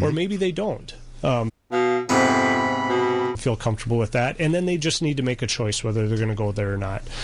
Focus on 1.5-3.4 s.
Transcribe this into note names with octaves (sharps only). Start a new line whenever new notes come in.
B2 F5
F2 G#2 C3 B3 B5
B2